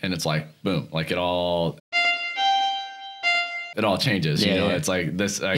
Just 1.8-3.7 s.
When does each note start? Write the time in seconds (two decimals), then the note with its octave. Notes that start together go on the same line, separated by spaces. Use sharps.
1.93 F5
2.37 G5
3.23 F5